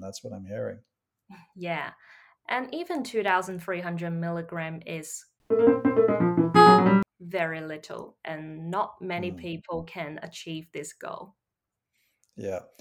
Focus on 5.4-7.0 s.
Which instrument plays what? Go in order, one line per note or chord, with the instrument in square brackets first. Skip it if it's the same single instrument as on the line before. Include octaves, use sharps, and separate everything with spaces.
[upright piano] A3
A#3
C4
C4
A3
G#3
F3
E3
[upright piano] F3 [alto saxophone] G#4
[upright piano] F#3
F#3
G3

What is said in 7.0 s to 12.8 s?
very little, and not many Mm, people can achieve this goal. yeah.